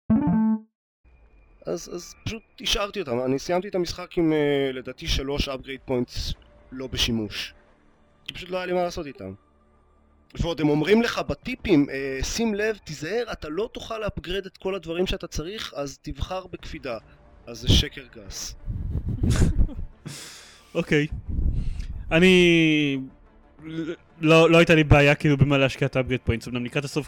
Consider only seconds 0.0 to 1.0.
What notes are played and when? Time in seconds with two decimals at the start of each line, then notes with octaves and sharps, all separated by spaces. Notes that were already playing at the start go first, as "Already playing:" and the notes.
0.10 A3
0.16 C#4
0.21 D4
0.27 F3
0.33 A3